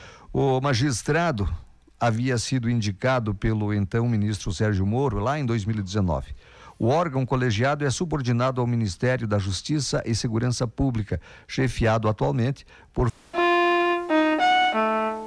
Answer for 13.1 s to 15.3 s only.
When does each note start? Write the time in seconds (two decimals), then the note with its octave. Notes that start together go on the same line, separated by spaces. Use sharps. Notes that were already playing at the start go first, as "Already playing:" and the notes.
13.35 F4
14.09 D#4
14.40 F#5
14.74 A3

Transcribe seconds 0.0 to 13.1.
O magistrado havia sido indicado pelo então ministro Sérgio Moro lá em 2019. O órgão colegiado é subordinado ao Ministério da Justiça e Segurança Pública, chefiado atualmente por